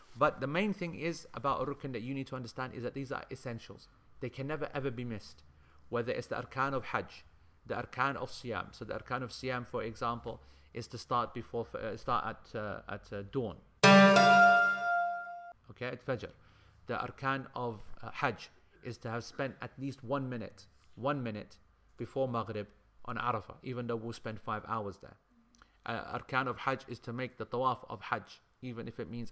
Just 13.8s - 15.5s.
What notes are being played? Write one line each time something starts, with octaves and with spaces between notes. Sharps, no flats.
G3
F5